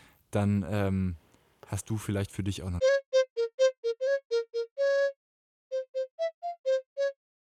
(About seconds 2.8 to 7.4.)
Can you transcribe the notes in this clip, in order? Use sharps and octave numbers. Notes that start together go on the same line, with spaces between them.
C5
C#5
C5
A#4
C5
A#4
C5
C#5
A#4
A#4
C#5
C5
C5
E5
F5
C5
C#5